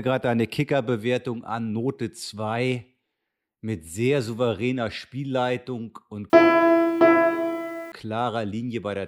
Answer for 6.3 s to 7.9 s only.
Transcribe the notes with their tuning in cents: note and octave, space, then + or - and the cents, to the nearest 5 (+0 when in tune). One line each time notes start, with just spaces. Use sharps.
E4 +20
E4 +15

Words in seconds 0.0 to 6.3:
gerade deine Kicker-Bewertung an, Note 2 mit sehr souveräner Spielleitung und